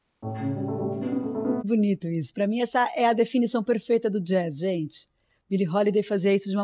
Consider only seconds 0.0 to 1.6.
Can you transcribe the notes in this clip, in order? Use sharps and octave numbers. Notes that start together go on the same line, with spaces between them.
A2
C#3
G3
A3
G3
B3
B3
A3
A3
B3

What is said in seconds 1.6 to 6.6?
bonito isso. Para mim, essa é a definição perfeita do jazz, gente. Billie Holiday fazia isso de uma